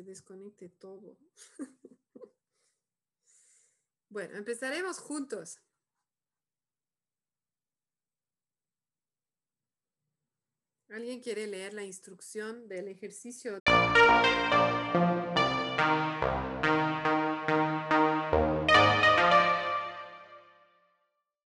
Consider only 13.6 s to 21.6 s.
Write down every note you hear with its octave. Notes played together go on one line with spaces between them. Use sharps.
A#1 D5
A#4
A#1
C5
A#1 D5
F3
C2 D5
D#3
C2
D#3
D#3
D#3
D#3
D#2
D#5
G#2 D5
D#5
F3
D5